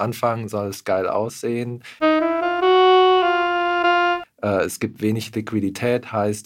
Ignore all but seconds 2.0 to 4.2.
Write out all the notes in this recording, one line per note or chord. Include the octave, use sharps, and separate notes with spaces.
D#4
E4
F4
F#4
F4
F4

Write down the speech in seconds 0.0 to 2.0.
Anfang soll es geil aussehen.